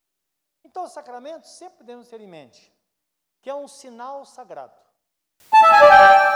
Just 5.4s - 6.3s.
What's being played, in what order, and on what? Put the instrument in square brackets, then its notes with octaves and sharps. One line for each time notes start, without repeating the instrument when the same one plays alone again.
[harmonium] A5
E5
G#5
D5
G5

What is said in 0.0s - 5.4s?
Então, os sacramentos sempre devemos ter em mente que é um sinal sagrado,